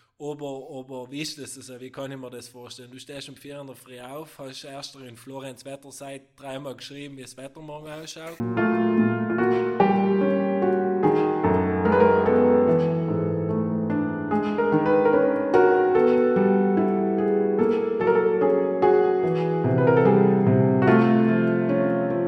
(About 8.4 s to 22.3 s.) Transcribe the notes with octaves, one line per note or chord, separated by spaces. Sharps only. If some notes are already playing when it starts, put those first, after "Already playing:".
Already playing: A#2 F#3
A3 F4
A#2
F4
A#3 F#4
G3 G4
C#4
F#4
D#3 G#4
F#2 A4
G#3 A#4
B4
A#4
B3 A4
E3
G#2
A3
D4
G#3 G#4
A#4
D#3
B4
A#4
C#4 B4
F#4 A#4
B3 A4
G3
E4
G#4
A#3 A4
F#3 A4
A#4
A4
C#4 G#4
F#4 G#4
E3
C3
B4
A#4
A4
G3 G#4
C3
F#4
A3 F4
F3
C#4
F3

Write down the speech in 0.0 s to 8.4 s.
Aber, aber wie ist das? Also, wie kann ich mir das vorstellen? Du stehst um 4 in der Früh auf, hast erst in Florenz Wetterseite dreimal geschrieben, wie das Wetter morgen ausschaut.